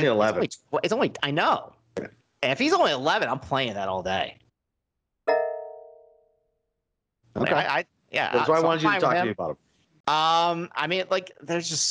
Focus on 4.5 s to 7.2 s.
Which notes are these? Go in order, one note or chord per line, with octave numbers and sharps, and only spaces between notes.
A4 A#4 D#5 E5 F#5 A#5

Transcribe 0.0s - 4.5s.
11. It's only, it's only I know. And if he's only eleven, I'm playing that all day.